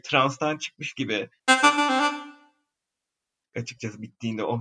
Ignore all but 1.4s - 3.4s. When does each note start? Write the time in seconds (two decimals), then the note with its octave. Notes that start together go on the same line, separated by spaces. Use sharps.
1.48 C4
1.63 D4
1.78 D4
1.89 C4
2.00 D4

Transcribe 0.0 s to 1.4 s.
transtan çıkmış gibi